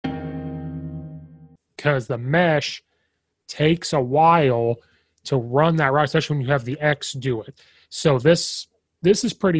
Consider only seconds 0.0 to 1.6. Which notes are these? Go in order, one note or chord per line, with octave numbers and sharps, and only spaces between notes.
E2 D#3 C4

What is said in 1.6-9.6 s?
because the mesh takes a while to run that route, especially when you have the X do it. So this this is pretty